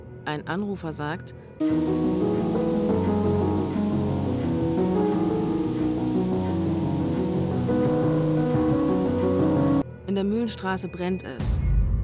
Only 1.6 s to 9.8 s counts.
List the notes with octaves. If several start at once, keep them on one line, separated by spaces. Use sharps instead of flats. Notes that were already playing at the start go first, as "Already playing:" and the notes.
Already playing: D#3 D#4
E2
E2 F#4
F#3
A2 G#4
A1
A1 B4
G#3
F#2 A4
G#3 G#4
F#1 G#4
D#3 F#4
F#2
G#3
F#1
C#3
B2
E2
E2
F#3
G#2 G#4
A1
A1 A4
D#3
B2
B1
B1
F#3
F#2
E3
G#1
C#3
E2
F#3
F#1
B2
G#2 B3
G#1
G#1
D#3
D#3 B3
D#2
D#2 C#4
F#3
F#2 B3
F#3 C#4
G#1 D#4
C#3 C#4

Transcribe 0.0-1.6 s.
Ein Anrufer sagt,